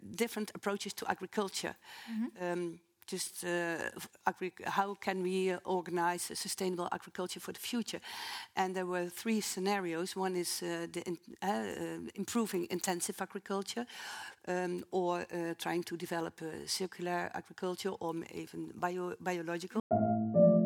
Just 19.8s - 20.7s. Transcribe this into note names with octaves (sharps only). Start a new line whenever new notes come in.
A2 F5
F3 A3 D5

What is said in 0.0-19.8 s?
different approaches to agriculture. Um, just uh, agri- how can we uh, organize a sustainable agriculture for the future? And there were three scenarios. One is uh, the in, uh, uh, improving intensive agriculture, um, or uh, trying to develop a circular agriculture, or even bio- biological.